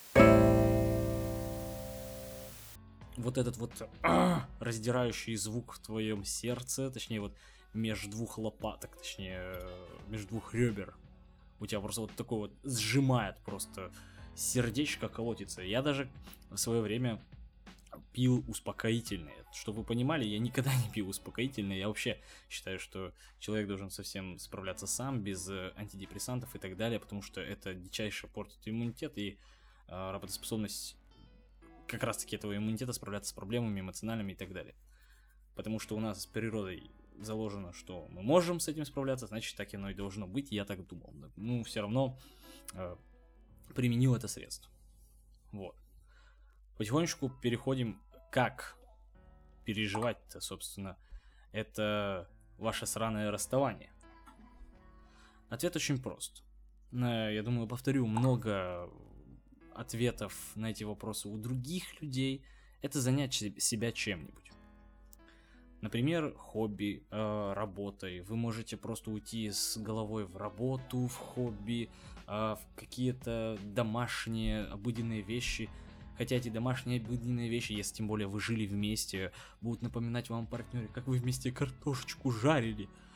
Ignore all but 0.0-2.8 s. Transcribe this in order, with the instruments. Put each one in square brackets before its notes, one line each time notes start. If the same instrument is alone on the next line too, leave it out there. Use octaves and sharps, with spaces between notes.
[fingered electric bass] D1 A1 A3 [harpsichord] C3 G3 [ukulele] E4 C#5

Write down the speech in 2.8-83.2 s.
вот этот вот а, раздирающий звук в твоем сердце, точнее вот между двух лопаток, точнее э, между двух ребер. У тебя просто вот такой вот сжимает просто сердечко колотится. Я даже в свое время пил успокоительные. Чтобы вы понимали, я никогда не пил успокоительные. Я вообще считаю, что человек должен совсем справляться сам, без э, антидепрессантов и так далее, потому что это дичайше портит иммунитет и э, работоспособность как раз-таки этого иммунитета справляться с проблемами эмоциональными и так далее. Потому что у нас с природой заложено, что мы можем с этим справляться, значит так оно и должно быть, я так думал. Ну, все равно э, применил это средство. Вот. Потихонечку переходим, как переживать-то, собственно, это ваше сраное расставание. Ответ очень прост. Я думаю, повторю много ответов на эти вопросы у других людей. Это занять себя чем-нибудь. Например, хобби, э, работой. Вы можете просто уйти с головой в работу, в хобби, э, в какие-то домашние обыденные вещи. Хотя эти домашние обыденные вещи, если тем более вы жили вместе, будут напоминать вам партнере, как вы вместе картошечку жарили,